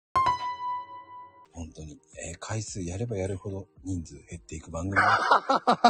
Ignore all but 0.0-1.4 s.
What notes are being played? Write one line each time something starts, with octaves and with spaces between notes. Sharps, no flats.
C6
B5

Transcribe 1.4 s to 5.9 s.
本当に。えー回数やればやるほど人数減っていく番組。